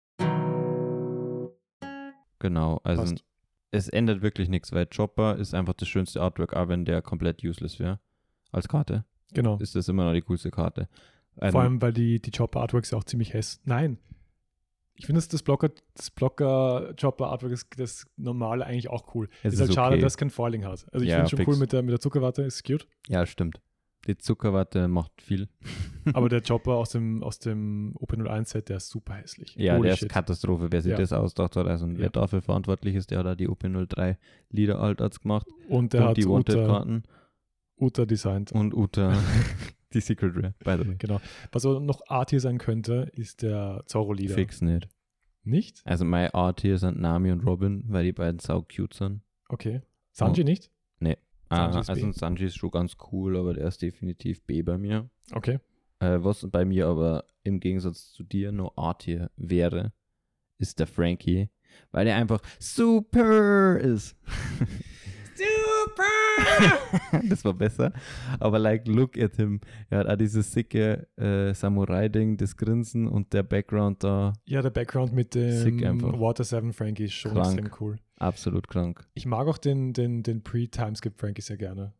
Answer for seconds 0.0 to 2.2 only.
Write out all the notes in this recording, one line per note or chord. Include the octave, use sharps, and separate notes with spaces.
B2 D#3 E3 F#3
C#4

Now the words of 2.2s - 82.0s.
Genau, also Passt. es ändert wirklich nichts, weil Chopper ist einfach das schönste Artwork, auch wenn der komplett useless wäre. Als Karte Genau. ist das immer noch die coolste Karte. Vor allem, weil die, die Chopper-Artworks ja auch ziemlich hässlich. Nein. Ich finde, das, das Blocker, das Blocker-Chopper-Artwork ist das normale eigentlich auch cool. Es ist halt ist schade, okay. dass es kein Foiling hat. Also ich Ja, finde es schon fix. cool mit der, mit der Zuckerwatte, ist cute. Ja, stimmt. Die Zuckerwatte macht viel. Aber der Chopper aus dem, aus dem OP01-Set, der ist super hässlich. Ja, Holy der ist shit. Katastrophe, wer sich Ja. das ausdacht hat. Also Ja. wer dafür verantwortlich ist, der hat da die OP03 Leader Altarts gemacht Und der und hat die Wanted-Karten Uta designt. und Uta die Secret Rare, by the way. Genau. Was aber noch A-Tier sein könnte, ist der Zorro-Leader. Fix nicht. Nicht? Also mein Art hier sind Nami und Robin, weil die beiden sau cute sind. Okay. Sanji nicht? Ah, Sanji ist also B. Sanji ist schon ganz cool, aber der ist definitiv B bei mir. Okay. Äh, was bei mir aber im Gegensatz zu dir nur A Tier wäre, ist der Frankie, weil der einfach super ist. super! das war besser. Aber like, look at him. Er hat auch dieses sicke äh, Samurai-Ding, das Grinsen und der Background da. Ja, der Background mit dem. Water 7 Frankie ist schon Krank. extrem cool. Absolut krank. Ich mag auch den, den, den Pre-Timeskip Frankie sehr gerne.